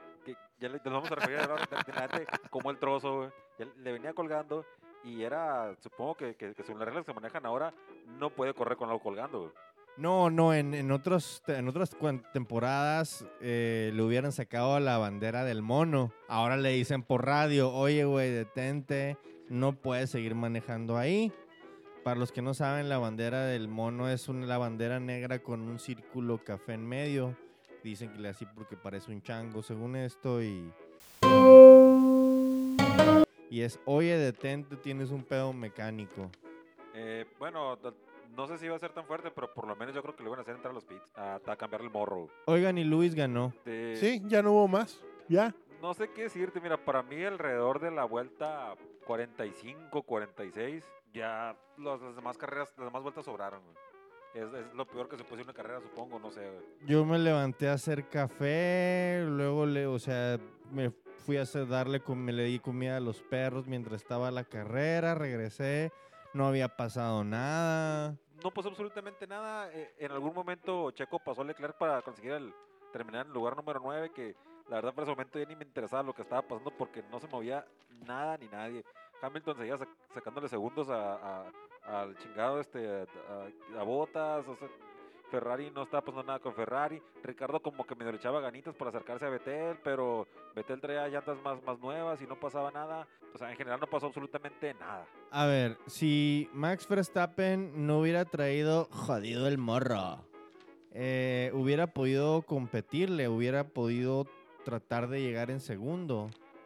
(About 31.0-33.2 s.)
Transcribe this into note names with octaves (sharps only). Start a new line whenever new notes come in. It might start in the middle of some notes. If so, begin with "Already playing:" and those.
C4
C#4
D#4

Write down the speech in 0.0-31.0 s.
Que ya le, nos vamos a referir de adelante como el trozo, güey. Ya le venía colgando y era, supongo que, según las reglas que se manejan ahora, no puede correr con algo colgando. No, no, en, otras temporadas eh, le hubieran sacado la bandera del mono. Ahora le dicen por radio, oye, güey, detente, no puedes seguir manejando ahí. Para los que no saben, la bandera del mono es una, la bandera negra con un círculo café en medio. Dicen que le así porque parece un chango, según esto, y